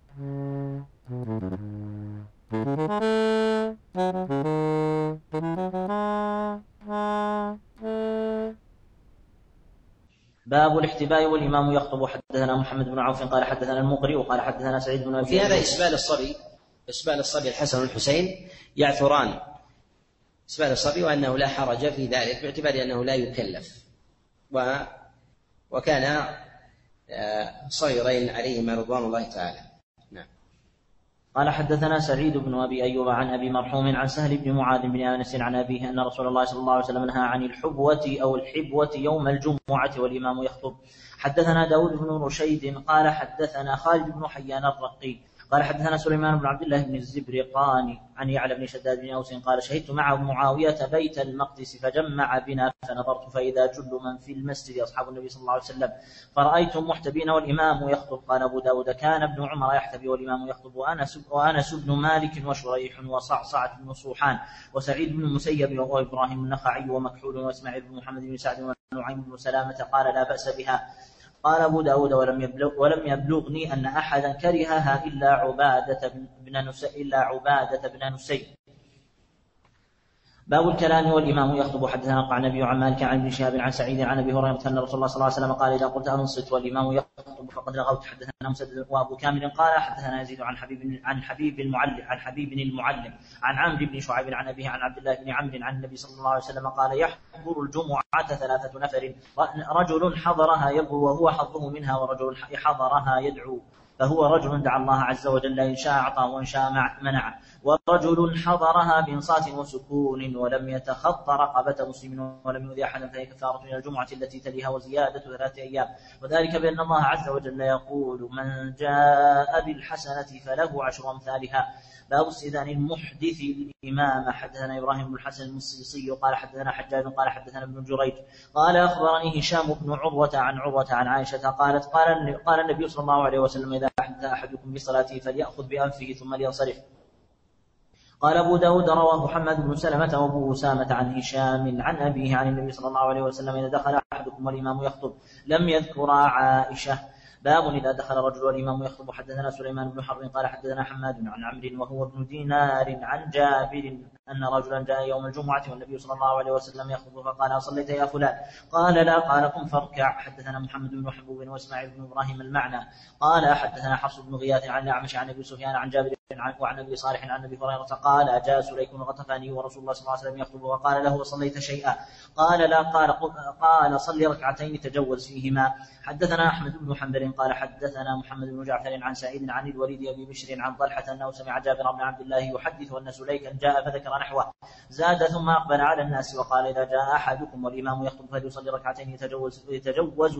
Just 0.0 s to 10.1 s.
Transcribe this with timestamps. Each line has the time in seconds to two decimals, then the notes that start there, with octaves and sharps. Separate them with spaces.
0.12 C#3
1.09 B2
1.25 A2
1.40 F#2
1.50 F#2
1.56 G#2
2.52 A2
2.65 C#3
2.76 D#3
2.88 G#3
3.00 A3
3.97 F#3
4.12 F#3
4.29 C#3
4.44 D#3
5.33 D#3
5.41 E3
5.56 F#3
5.73 F#3
5.88 G#3
6.84 G#3
7.80 A3